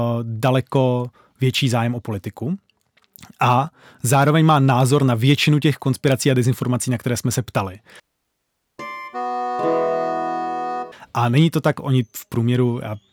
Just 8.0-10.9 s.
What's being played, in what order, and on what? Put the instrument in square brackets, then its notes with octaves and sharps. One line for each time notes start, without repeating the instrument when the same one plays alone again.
[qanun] D5 [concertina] C6
[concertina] B3 F#4
[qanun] E3 G#3